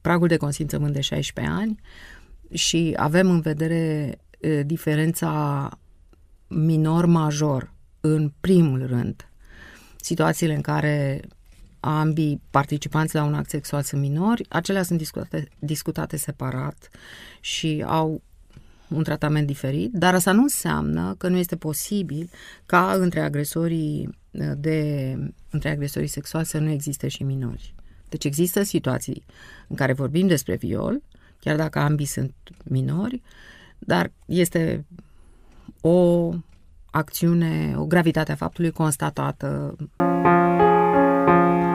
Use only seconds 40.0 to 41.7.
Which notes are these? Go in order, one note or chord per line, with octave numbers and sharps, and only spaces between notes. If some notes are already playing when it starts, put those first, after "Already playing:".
Already playing: F3 C#4
F3
G#4
C#4
F3